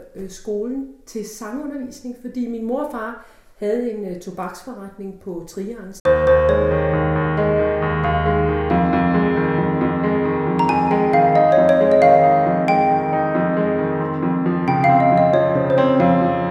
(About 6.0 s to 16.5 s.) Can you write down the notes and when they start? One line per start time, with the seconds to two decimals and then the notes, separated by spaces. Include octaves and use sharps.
6.05 D#2 C5
6.27 D#2 C5
6.48 G#3 C#5
6.71 D#3
6.93 D#2
7.16 D#2
7.37 G#3 D#5
7.59 D#3
7.82 D#2
8.04 D#2 F5
8.26 G#3
8.49 D#3
8.70 F2 F5
8.93 F2
9.14 G#3
9.36 D#3
9.58 F2
9.81 F2
10.03 G#3
10.25 D#3
10.47 F2
10.59 A#5
10.69 F2 G#5
10.91 G#3 G5
11.13 D#3 F5
11.35 D#4 D#5
11.52 C#5
11.57 F2
11.69 C#5
11.80 G#3
11.92 D#5
12.01 D#3 F5
12.24 D#4
12.46 F2
12.68 G#3 G5
12.90 D#3
13.13 D#4
13.35 F2
13.57 G#3
13.79 D#3
14.00 C4
14.22 F2
14.46 F3
14.68 C#3 G5
14.84 F5
14.89 C4
15.00 D#5
15.12 F2
15.18 D#5
15.33 F3 C#5
15.55 C#3 C5
15.70 C5
15.78 C4 C#5
16.00 F2 F5
16.22 F3